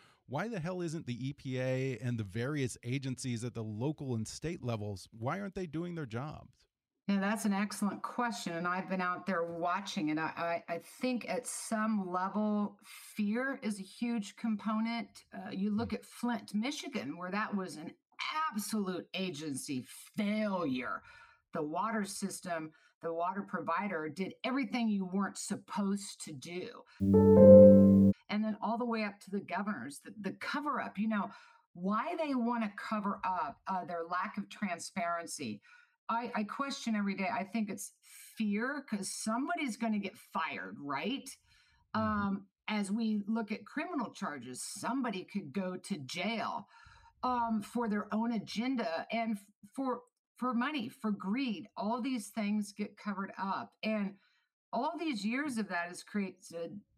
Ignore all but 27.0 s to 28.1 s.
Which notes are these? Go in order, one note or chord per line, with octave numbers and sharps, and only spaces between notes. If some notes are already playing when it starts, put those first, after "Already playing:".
Already playing: G2
A4
G2 C5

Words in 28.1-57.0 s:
And then all the way up to the governors, the, the cover up, you know, why they want to cover up uh, their lack of transparency. I, I question every day. I think it's fear because somebody's going to get fired, right? Mm-hmm. Um, as we look at criminal charges, somebody could go to jail um, for their own agenda and for for money, for greed. All these things get covered up. And all these years of that has created